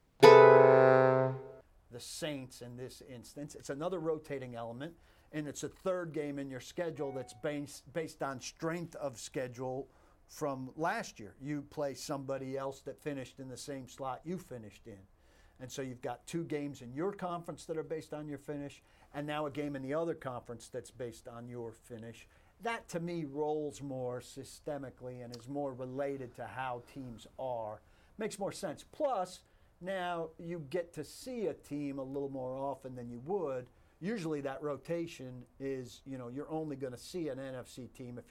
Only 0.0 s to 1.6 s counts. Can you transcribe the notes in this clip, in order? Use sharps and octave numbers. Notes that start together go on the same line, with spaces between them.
C3 G#4 A4 B4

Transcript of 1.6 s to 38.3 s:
the Saints in this instance. It's another rotating element, and it's a third game in your schedule that's based, based on strength of schedule from last year. You play somebody else that finished in the same slot you finished in. And so you've got two games in your conference that are based on your finish, and now a game in the other conference that's based on your finish. That to me rolls more systemically and is more related to how teams are. Makes more sense. Plus, now you get to see a team a little more often than you would. Usually that rotation is, you know, you're only going to see an NFC team if